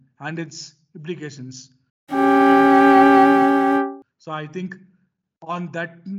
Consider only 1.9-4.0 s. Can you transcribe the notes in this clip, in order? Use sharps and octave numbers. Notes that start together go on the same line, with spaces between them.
C#4 G4